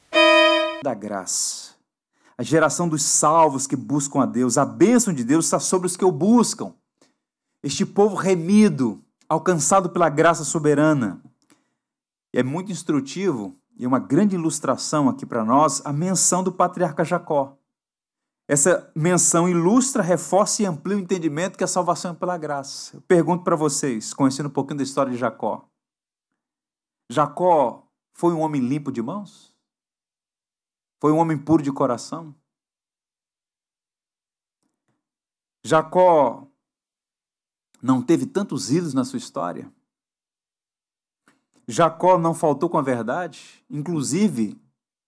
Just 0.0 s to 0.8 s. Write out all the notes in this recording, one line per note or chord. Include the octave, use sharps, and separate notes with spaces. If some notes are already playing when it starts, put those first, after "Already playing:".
E4 D#5